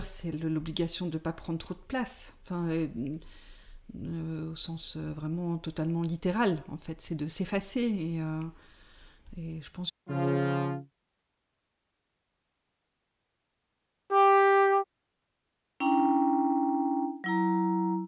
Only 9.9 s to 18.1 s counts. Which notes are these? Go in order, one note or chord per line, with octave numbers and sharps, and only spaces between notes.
C#3 F3 F4
G4
C#4 D4 E4 G5 A#5
F#3 E4 A#5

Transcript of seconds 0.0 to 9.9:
c'est l'obligation de ne pas prendre trop de place. Enfin, euh, euh, au sens euh, vraiment totalement littéral, en fait, c'est de s'effacer. Et, je pense